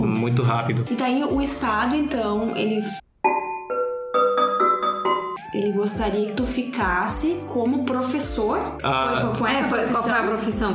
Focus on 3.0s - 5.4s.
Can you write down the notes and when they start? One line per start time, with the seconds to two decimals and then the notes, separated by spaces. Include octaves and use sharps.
3.24 F#4 A5
3.70 B4
4.14 B4 D#6
4.37 D#6
4.60 F#4 E6
4.83 D#6
5.05 F#4 C6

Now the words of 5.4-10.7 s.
ele gostaria que tu ficasse como professor? Ah, foi com É, essa foi- qual foi a profissão?